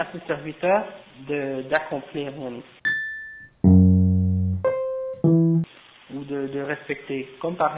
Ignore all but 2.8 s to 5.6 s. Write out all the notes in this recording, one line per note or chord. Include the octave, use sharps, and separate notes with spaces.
A6
F#2
C5
E3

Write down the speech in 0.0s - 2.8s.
à ses serviteurs d'accomplir